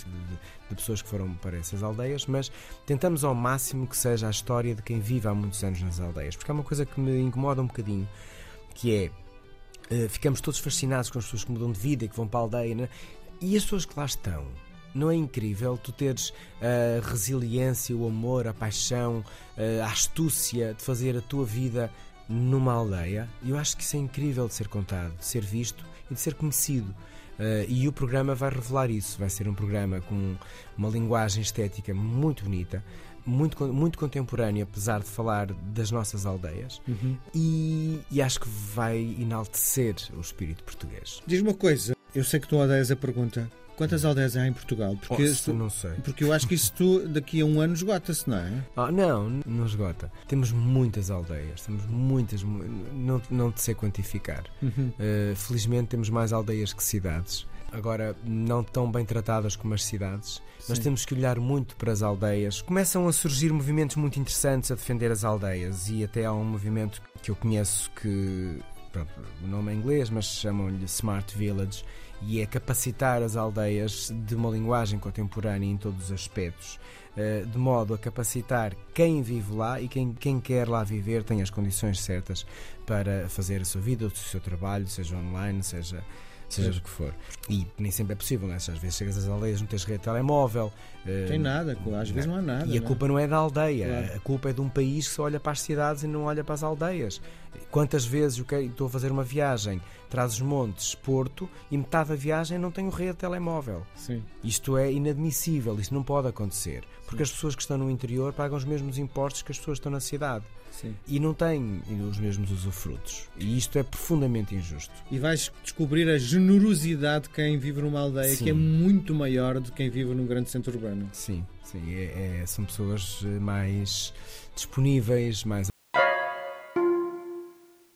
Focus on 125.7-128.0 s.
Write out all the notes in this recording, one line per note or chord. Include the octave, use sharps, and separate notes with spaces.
C#5 D#5 F5 B5
F4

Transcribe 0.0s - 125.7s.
de, de, de, pessoas que foram para essas aldeias, mas tentamos ao máximo que seja a história de quem vive há muitos anos nas aldeias, porque há uma coisa que me incomoda um bocadinho, que é uh, ficamos todos fascinados com as pessoas que mudam de vida e que vão para a aldeia, né? e as pessoas que lá estão não é incrível tu teres a resiliência, o amor, a paixão, a astúcia de fazer a tua vida numa aldeia? Eu acho que isso é incrível de ser contado, de ser visto e de ser conhecido. Uh, e o programa vai revelar isso. Vai ser um programa com uma linguagem estética muito bonita, muito, muito contemporânea, apesar de falar das nossas aldeias, uhum. e, e, acho que vai enaltecer o espírito português. Diz uma coisa, eu sei que tu odeias a pergunta, Quantas aldeias há em Portugal? Porque oh, tu, não sei. Porque eu acho que isso tu, daqui a um ano esgota-se, não é? Ah, não, não esgota. Temos muitas aldeias, temos muitas, não, não te sei quantificar. Uhum. Uh, felizmente temos mais aldeias que cidades. Agora, não tão bem tratadas como as cidades. Sim. Nós temos que olhar muito para as aldeias. Começam a surgir movimentos muito interessantes a defender as aldeias e até há um movimento que eu conheço que o nome é inglês, mas chamam-lhe Smart Village, e é capacitar as aldeias de uma linguagem contemporânea em todos os aspectos, eh, de modo a capacitar quem vive lá e quem, quem quer lá viver tem as condições certas para fazer a sua vida, o seu trabalho, seja online, seja seja o que for. E nem sempre é possível, né? às vezes chegas às aldeias, não tens rede de telemóvel. Uh, Tem nada, às vezes não há nada. E a culpa não é da aldeia, claro. a culpa é de um país que só olha para as cidades e não olha para as aldeias. Quantas vezes eu estou a fazer uma viagem, traz os montes, Porto, e metade da viagem não tenho rede de telemóvel. Sim. Isto é inadmissível, isto não pode acontecer. Porque Sim. as pessoas que estão no interior pagam os mesmos impostos que as pessoas que estão na cidade. Sim. E não têm os mesmos usufrutos. E isto é profundamente injusto. E vais descobrir a generosidade de quem vive numa aldeia sim. que é muito maior do que quem vive num grande centro urbano. Sim, sim. É, é, são pessoas eh, mais disponíveis, mais